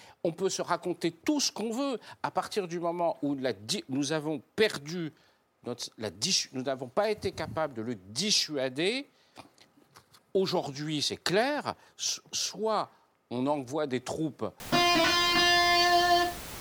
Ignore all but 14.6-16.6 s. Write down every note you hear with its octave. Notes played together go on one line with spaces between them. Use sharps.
F4
E4
F4
F4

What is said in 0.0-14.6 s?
on peut se raconter tout ce qu'on veut à partir du moment où la nous avons perdu notre, la dis- nous n'avons pas été capables de le dissuader. Aujourd'hui, c'est clair. so- Soit on envoie des troupes